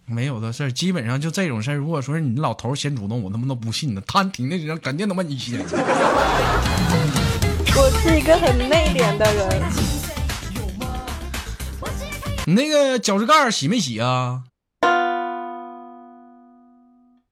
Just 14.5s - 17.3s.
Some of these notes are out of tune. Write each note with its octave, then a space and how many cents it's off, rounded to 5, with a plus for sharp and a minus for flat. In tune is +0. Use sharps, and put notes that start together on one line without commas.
B3 +0 F4 +0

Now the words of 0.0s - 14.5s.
没有的事儿，基本上就这种事儿。如果说是你老头儿先主动，我他妈都不信呢。他挺那人，肯定他妈你先。我是一个很内敛的人，你那个脚趾盖儿洗没洗啊？